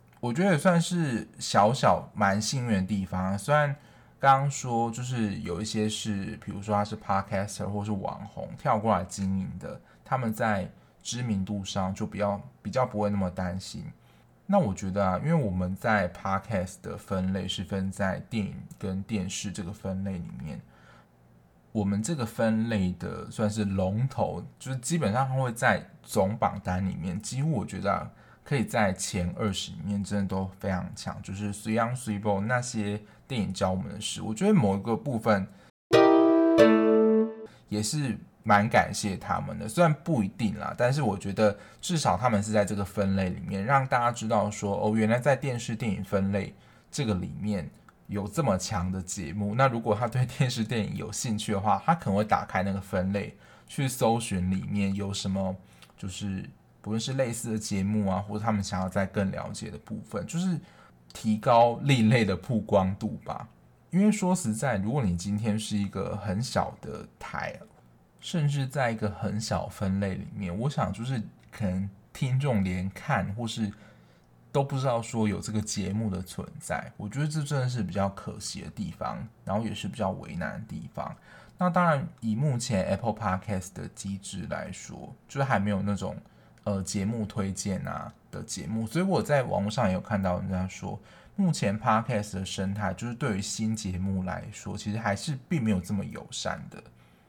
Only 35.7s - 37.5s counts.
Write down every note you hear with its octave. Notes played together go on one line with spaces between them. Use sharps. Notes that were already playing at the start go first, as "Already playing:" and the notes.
E4 G4 A#4 D#5
A3 D5